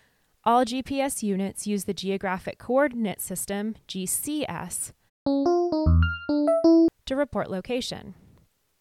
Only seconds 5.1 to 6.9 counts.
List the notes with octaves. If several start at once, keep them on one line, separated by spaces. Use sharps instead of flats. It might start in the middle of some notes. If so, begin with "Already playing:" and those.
C#4
F4
D#4
E2
F6
D4
E5
E4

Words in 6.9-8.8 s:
to report location.